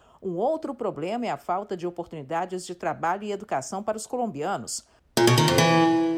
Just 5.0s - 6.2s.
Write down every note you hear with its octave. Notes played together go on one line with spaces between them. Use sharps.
A#2
B2
D#3
F2
E3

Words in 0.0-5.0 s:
Um outro problema é a falta de oportunidades de trabalho e educação para os colombianos